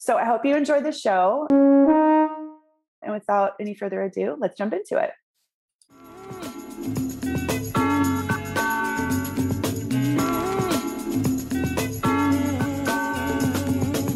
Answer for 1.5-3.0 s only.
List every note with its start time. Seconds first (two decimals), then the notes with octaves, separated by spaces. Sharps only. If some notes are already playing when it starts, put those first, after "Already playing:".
Already playing: C#4
1.87 D#4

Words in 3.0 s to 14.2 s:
And without any further ado, let's jump into it.